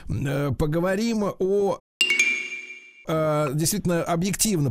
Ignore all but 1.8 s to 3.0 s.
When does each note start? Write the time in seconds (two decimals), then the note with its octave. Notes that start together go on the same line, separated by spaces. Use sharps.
2.01 F7
2.10 C#7
2.19 D7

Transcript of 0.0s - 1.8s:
э, поговорим о,